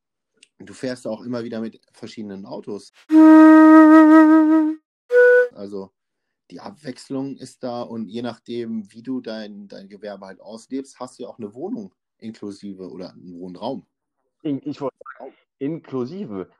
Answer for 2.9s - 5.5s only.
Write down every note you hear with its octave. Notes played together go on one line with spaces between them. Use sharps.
D#4
B4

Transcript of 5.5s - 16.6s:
Also die Abwechslung ist da und je nachdem, wie du dein, dein Gewerbe halt auslebst, hast du ja auch eine Wohnung inklusive oder einen Wohnraum. Ich wollte sagen, inklusive.